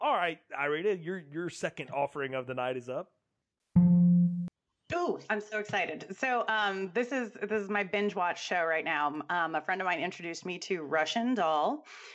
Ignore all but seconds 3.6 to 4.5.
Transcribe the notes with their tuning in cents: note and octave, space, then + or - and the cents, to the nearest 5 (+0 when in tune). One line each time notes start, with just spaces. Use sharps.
F3 +10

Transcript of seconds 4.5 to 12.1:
Oh, I'm so excited. So um, this is this is my binge watch show right now. Um, a friend of mine introduced me to Russian Doll.